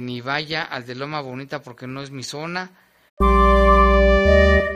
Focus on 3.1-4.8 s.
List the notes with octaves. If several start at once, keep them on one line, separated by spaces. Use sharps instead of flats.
A#1 G3 D5 C6 D6
D2 D#5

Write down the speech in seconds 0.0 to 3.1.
ni vaya al de Loma Bonita porque no es mi zona.